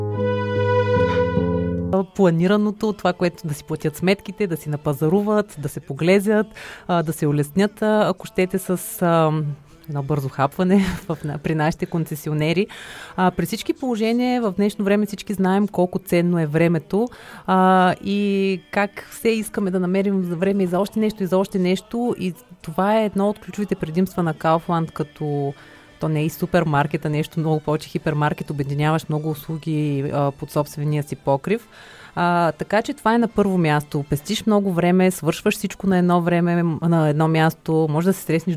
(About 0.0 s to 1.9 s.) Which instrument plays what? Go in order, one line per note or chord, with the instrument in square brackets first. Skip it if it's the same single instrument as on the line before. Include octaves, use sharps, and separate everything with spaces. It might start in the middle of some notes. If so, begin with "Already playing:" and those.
Already playing: [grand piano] G#2 G#3
[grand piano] G#3 [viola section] B4
[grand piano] G#2
F2
F2